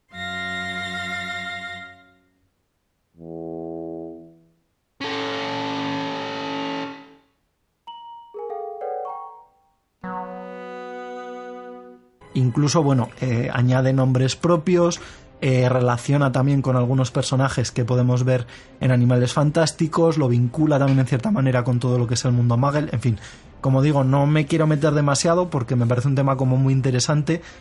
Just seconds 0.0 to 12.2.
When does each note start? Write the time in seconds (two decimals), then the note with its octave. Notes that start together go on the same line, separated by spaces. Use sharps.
0.13 F#2 F#3 F5 C6 A#6
3.17 E2
5.01 C#4 A4
7.87 A#5 F#7
8.34 G#4 A#4 G#5
8.49 G#4 A4 F5 G5
8.81 A4 B4 C#5 D5 F#5 G5
9.05 G5 A#5 C#6
10.04 F#3 B3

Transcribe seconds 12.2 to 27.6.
Incluso, bueno, eh, añade nombres propios, eh, relaciona también con algunos personajes que podemos ver en Animales Fantásticos, lo vincula también en cierta manera con todo lo que es el mundo Magel, en fin. Como digo, no me quiero meter demasiado porque me parece un tema como muy interesante,